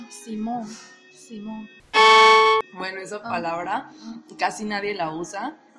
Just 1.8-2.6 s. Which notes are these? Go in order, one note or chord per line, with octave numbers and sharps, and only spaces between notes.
A4 C#6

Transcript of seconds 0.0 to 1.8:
Simón. Simón.